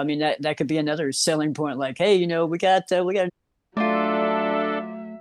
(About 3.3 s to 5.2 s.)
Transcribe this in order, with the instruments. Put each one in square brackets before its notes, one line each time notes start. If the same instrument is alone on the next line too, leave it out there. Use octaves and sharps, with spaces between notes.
[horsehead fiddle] F#3 E5 [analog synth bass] A3 [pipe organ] D4 A4 [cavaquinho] F4 C5 D5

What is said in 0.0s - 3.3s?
mean that that could be another selling point. Like, hey, you know, we got uh, we got to